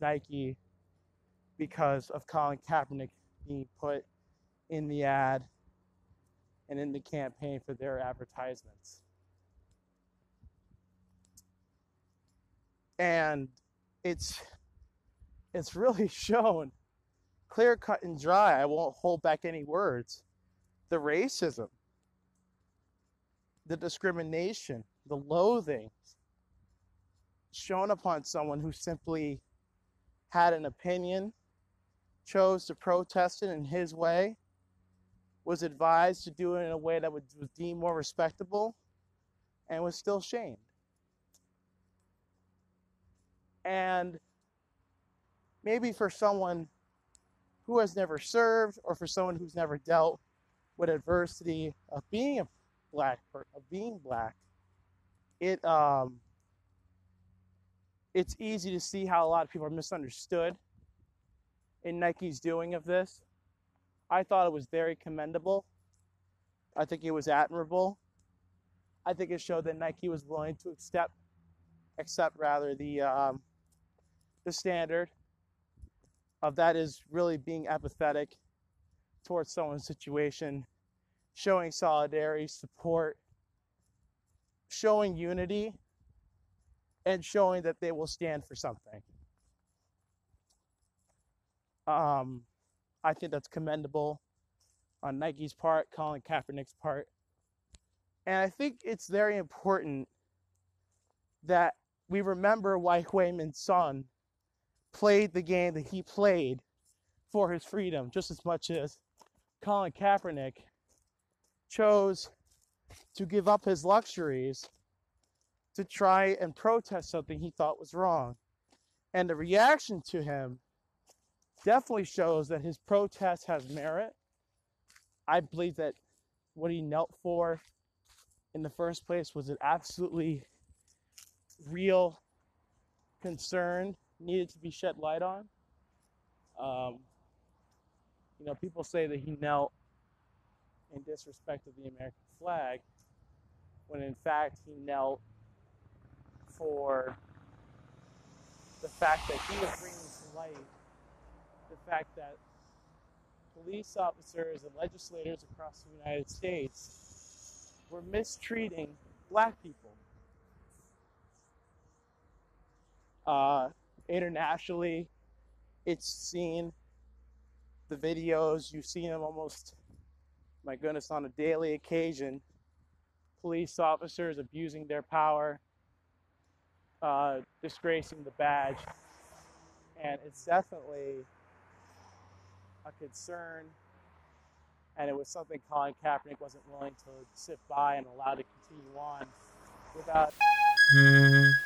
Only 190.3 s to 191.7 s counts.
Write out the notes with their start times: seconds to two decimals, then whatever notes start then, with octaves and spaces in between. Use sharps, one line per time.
190.41 G#5
190.77 G#6
190.90 C#3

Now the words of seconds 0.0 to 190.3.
Nike because of Colin Kaepernick being put in the ad and in the campaign for their advertisements. And it's it's really shown clear cut and dry. I won't hold back any words. The racism, the discrimination, the loathing shown upon someone who simply had an opinion, chose to protest it in his way, was advised to do it in a way that was deemed more respectable and was still shamed. And maybe for someone who has never served or for someone who's never dealt with adversity of being a black of being black, it um, it's easy to see how a lot of people are misunderstood in Nike's doing of this. I thought it was very commendable. I think it was admirable. I think it showed that Nike was willing to accept, accept rather the um, the standard of that is really being apathetic towards someone's situation, showing solidarity, support, showing unity, and showing that they will stand for something. Um, I think that's commendable on Nike's part, Colin Kaepernick's part. And I think it's very important that we remember why Wayman's son played the game that he played for his freedom just as much as Colin Kaepernick chose to give up his luxuries to try and protest something he thought was wrong. And the reaction to him definitely shows that his protest has merit. I believe that what he knelt for in the first place was an absolutely real concern needed to be shed light on. Um, you know, people say that he knelt in disrespect of the American flag, when in fact he knelt for the fact that he was bringing to light the fact that police officers and legislators across the United States were mistreating black people. Uh, internationally, it's seen the videos, you've seen them almost, my goodness, on a daily occasion. Police officers abusing their power, uh, disgracing the badge. And it's definitely a concern. And it was something Colin Kaepernick wasn't willing to sit by and allow to continue on without